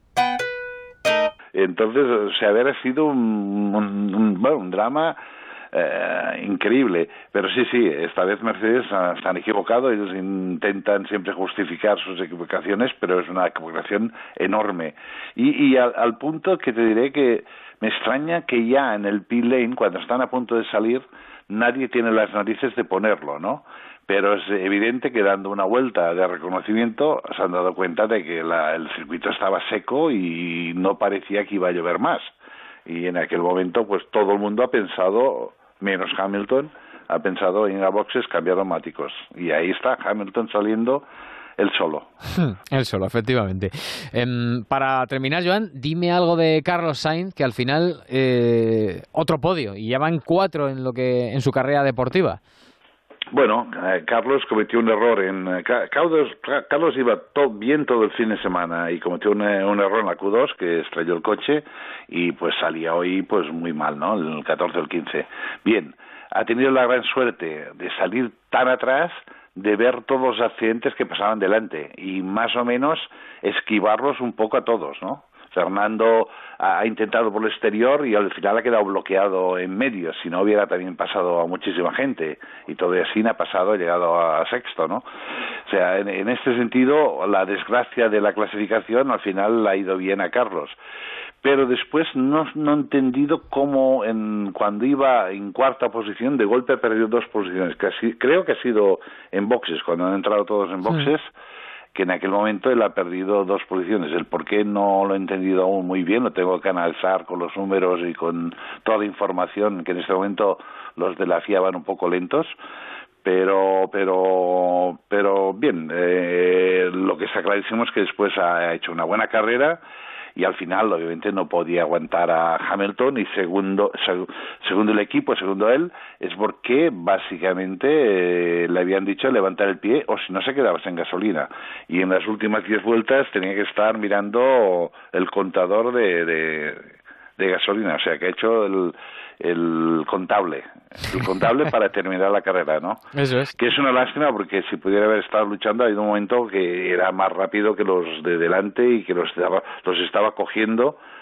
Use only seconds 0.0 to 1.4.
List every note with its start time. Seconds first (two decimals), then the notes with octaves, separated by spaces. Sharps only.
0.17 B3 F#5 G5
0.39 B4
1.05 A3 D#4 A#4 D#5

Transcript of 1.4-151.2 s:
Entonces, o sea, haber sido un, un, bueno, un drama eh, increíble. Pero sí, sí, esta vez Mercedes están equivocados, ellos intentan siempre justificar sus equivocaciones, pero es una equivocación enorme. Y, y al, punto que te diré que me extraña que ya en el pit lane, cuando están a punto de salir, nadie tiene las narices de ponerlo, ¿no? Pero es evidente que dando una vuelta de reconocimiento se han dado cuenta de que el circuito estaba seco y no parecía que iba a llover más. Y en aquel momento, pues todo el mundo ha pensado menos Hamilton, ha pensado en a boxes cambiar neumáticos. Y ahí está Hamilton saliendo el solo. el solo, efectivamente. Em, para terminar, Joan, dime algo de Carlos Sainz, que al final eh, otro podio, y ya van cuatro en, lo que, en su carrera deportiva. Bueno, eh, Carlos cometió un error en eh, Carlos, iba todo, bien todo el fin de semana y cometió un, error en la Q2 que estrelló el coche y pues salía hoy pues muy mal, ¿no? El 14 o el 15. Bien, ha tenido la gran suerte de salir tan atrás de ver todos los accidentes que pasaban delante y más o menos esquivarlos un poco a todos, ¿no? Fernando ha intentado por el exterior y al final ha quedado bloqueado en medio. Si no hubiera también pasado a muchísima gente y todavía así ha pasado, ha llegado a sexto, ¿no? O sea, en, este sentido, la desgracia de la clasificación al final ha ido bien a Carlos. Pero después no, no he entendido cómo en, cuando iba en cuarta posición, de golpe ha perdido dos posiciones. creo que ha sido en boxes, cuando han entrado todos en boxes que en aquel momento él ha perdido dos posiciones. El por qué no lo he entendido aún muy bien, lo tengo que analizar con los números y con toda la información que en este momento los de la FIA van un poco lentos. Pero, pero, pero bien, eh, lo que está clarísimo es que después ha hecho una buena carrera y al final obviamente no podía aguantar a Hamilton y segundo segundo el equipo segundo él es porque básicamente eh, le habían dicho levantar el pie o si no se quedaba sin gasolina. Y en las últimas diez vueltas tenía que estar mirando el contador de, de de gasolina, o sea que ha hecho el, el contable, el contable para terminar la carrera, ¿no? Eso es. Que es una lástima porque si pudiera haber estado luchando, ha habido un momento que era más rápido que los de delante y que los estaba, los estaba cogiendo